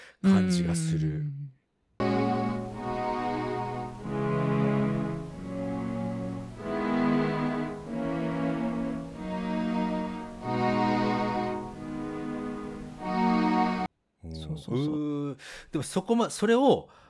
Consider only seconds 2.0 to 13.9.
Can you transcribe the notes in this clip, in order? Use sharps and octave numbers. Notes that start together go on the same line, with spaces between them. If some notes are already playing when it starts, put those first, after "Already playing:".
Already playing: A#2 G#3 C#4 F#4
B2 G#3 D#4 F#4
C#3 E3 G#3
A#2 F#3 C#4
D#3 G#3 B3 E4
E3 A#3 C#4
F#3 A#3 D#4
B2 G#3 D#4 F#4
D#3 G#3 B3
F#3 A#3 D#4 F#4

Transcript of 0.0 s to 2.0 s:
感じがする。うん